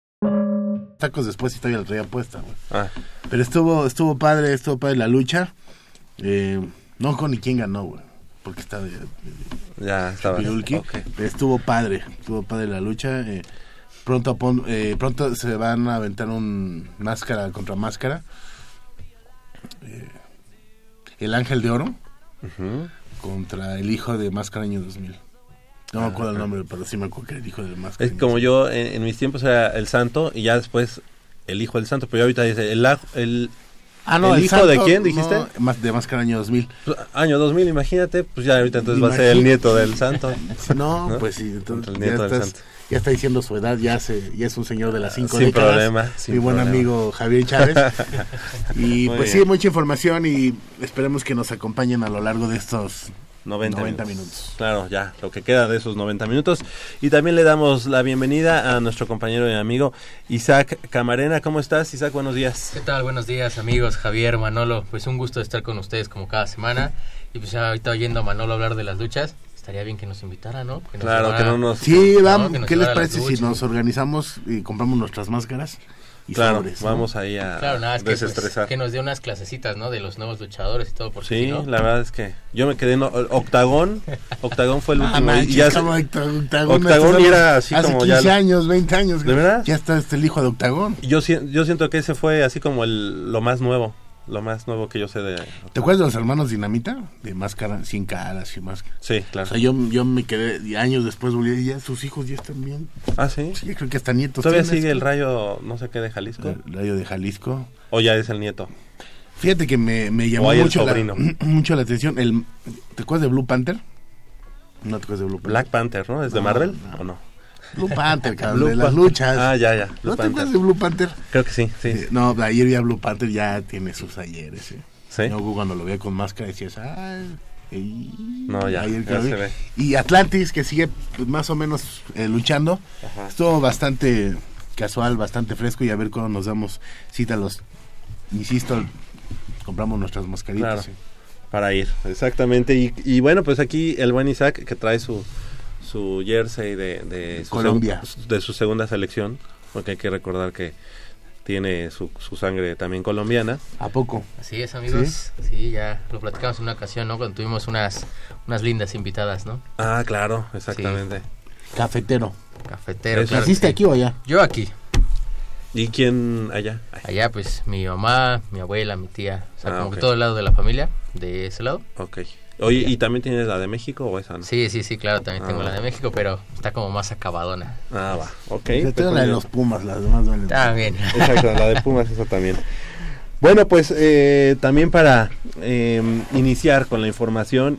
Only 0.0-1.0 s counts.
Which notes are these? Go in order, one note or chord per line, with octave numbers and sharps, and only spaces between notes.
G#3 C#5 D5